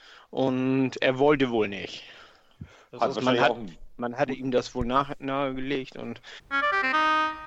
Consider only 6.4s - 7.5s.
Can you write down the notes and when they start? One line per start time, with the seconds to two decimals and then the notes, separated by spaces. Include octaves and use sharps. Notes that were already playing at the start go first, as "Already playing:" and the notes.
6.52 C#4
6.62 D5
6.72 G4
6.83 C4
6.93 D#4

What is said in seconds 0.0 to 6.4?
und er wollte wohl nicht. Hat Also man, hat, auch einen- man hatte ihm das wohl nach, nahegelegt und